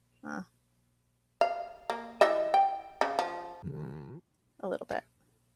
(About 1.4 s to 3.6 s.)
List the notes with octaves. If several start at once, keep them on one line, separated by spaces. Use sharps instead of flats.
F5
A#3
E3 D#5 E5
G5
C#3
F3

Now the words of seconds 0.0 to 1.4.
Huh.